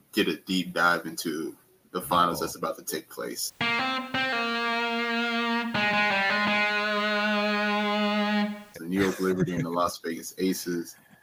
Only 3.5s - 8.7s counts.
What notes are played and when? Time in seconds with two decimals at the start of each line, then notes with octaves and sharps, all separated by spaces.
3.61 A#3
3.79 C4
4.15 C4
4.32 A#3
5.75 G#3
5.93 G#3
6.11 G3
6.30 G#3
6.48 G#3